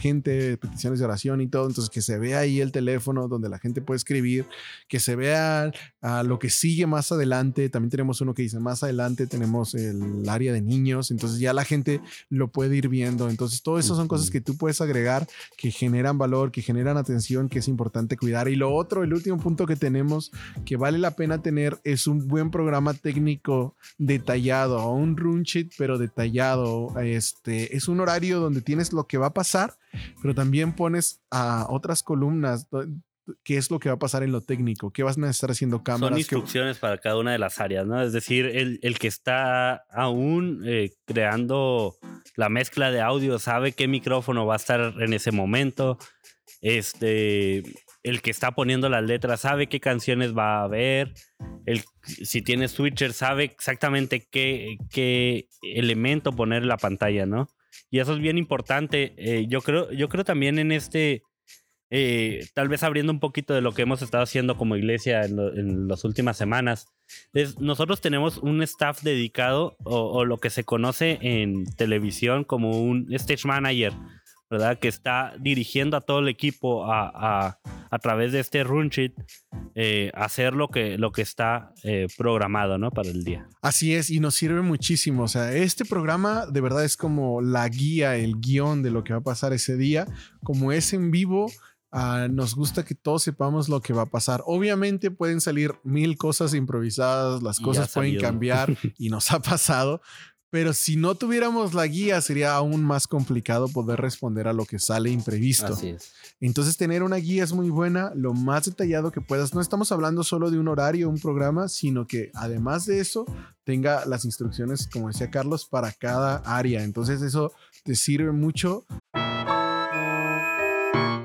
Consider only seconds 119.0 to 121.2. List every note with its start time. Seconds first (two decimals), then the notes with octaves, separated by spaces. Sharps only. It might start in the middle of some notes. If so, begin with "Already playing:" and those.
119.14 F1 A#2 E5
119.46 E3 E4 A4 C#5 A5 C#6 E6
119.92 D#3 D#7
120.59 G4 D#5
120.94 A#2 C#6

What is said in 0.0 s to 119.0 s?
gente, peticiones de oración y todo, entonces que se vea ahí el teléfono donde la gente puede escribir, que se se vea a lo que sigue más adelante. También tenemos uno que dice más adelante tenemos el área de niños, entonces ya la gente lo puede ir viendo. Entonces, todo eso son cosas que tú puedes agregar que generan valor, que generan atención, que es importante cuidar. Y lo otro, el último punto que tenemos que vale la pena tener es un buen programa técnico detallado, un run sheet, pero detallado. Este es un horario donde tienes lo que va a pasar, pero también pones a otras columnas qué es lo que va a pasar en lo técnico, qué vas a estar haciendo cámaras. Son instrucciones para cada una de las áreas, ¿no? Es decir, el, el que está aún eh, creando la mezcla de audio sabe qué micrófono va a estar en ese momento. Este, el que está poniendo las letras sabe qué canciones va a haber. El, si tiene switcher sabe exactamente qué, qué elemento poner en la pantalla, ¿no? Y eso es bien importante. Eh, yo creo, yo creo también en este eh, tal vez abriendo un poquito de lo que hemos estado haciendo como iglesia en, las últimas semanas. nosotros tenemos un staff dedicado o, lo que se conoce en televisión como un stage manager, ¿verdad? Que está dirigiendo a todo el equipo a, través de este run sheet eh, hacer lo que, lo que está eh, programado, ¿no? Para el día. Así es, y nos sirve muchísimo. O sea, este programa de verdad es como la guía, el guion de lo que va a pasar ese día. Como es en vivo, Ah, nos gusta que todos sepamos lo que va a pasar. Obviamente pueden salir mil cosas improvisadas, las cosas pueden cambiar y nos ha pasado, pero si no tuviéramos la guía sería aún más complicado poder responder a lo que sale imprevisto. Así es. Entonces tener una guía es muy buena, lo más detallado que puedas. No estamos hablando solo de un horario, un programa, sino que además de eso tenga las instrucciones, como decía Carlos, para cada área. Entonces eso te sirve mucho